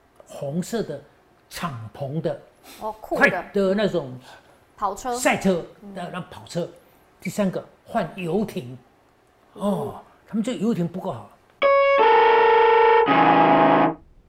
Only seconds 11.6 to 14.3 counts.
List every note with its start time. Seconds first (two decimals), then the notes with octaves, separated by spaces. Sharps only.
11.63 C#5
11.99 A4 A#4
13.08 C#3 E3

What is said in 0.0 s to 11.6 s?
红色的敞篷的哦，酷快的的那种跑车，赛车的那跑车。第三个换游艇，哦，他们这个游艇不够好，